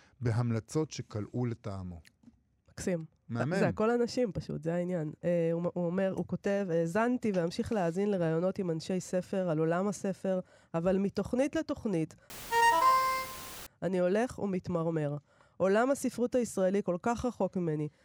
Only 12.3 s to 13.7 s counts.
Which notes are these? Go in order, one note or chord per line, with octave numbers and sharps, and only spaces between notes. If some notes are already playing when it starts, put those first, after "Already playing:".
A#4
A#5
E4
C5